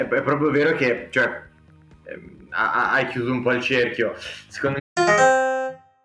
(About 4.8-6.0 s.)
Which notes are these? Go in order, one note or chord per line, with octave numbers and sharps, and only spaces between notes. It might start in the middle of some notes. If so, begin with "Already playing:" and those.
F4
G#3
C4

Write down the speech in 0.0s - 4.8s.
è, è, proprio vero che cioè, ehm, hai chiuso un po' il cerchio. Secondo